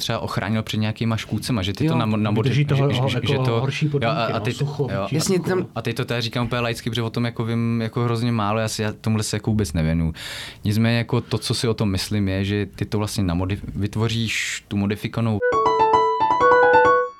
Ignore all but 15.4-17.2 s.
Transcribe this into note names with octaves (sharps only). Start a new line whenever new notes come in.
B4
A4 C#6
B5
A5
B5
A5
B5
B4 C#6
B5
G#5
A5
C#6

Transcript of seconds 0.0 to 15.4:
třeba ochránil před nějakýma škůdcema, že ty Jo. to na, na Vydrží toho že, ho- že, jako že to, horší podmínky, jo, a, a, no, ty, sucho, jo, Jasně, tam- a teď to teda říkám úplně laicky, protože o tom jako vím jako hrozně málo, já si já tomuhle se jako vůbec nevěnu. Nicméně jako to, co si o tom myslím, je, že ty to vlastně namodif- vytvoříš tu modifikovanou